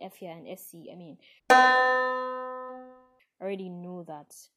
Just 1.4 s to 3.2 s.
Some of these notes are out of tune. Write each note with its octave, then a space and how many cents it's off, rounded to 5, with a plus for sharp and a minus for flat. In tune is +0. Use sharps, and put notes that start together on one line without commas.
C4 -45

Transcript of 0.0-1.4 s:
Effia and Esi. I mean,